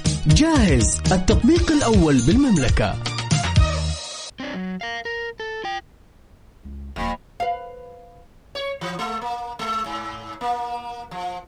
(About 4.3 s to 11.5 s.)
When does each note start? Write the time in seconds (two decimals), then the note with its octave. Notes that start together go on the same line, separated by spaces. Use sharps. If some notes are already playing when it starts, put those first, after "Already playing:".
4.40 C4 D4
4.54 F#3
4.81 A#4 F5
5.05 A#4
5.40 A4
5.64 F4 G5
6.65 C#2
6.96 D#1 F2 A#3
7.40 B4 F5
8.55 C#5
8.81 E3
8.99 G#3
9.21 A#3
9.59 G#3
9.86 G#2
10.41 A#3
11.11 F3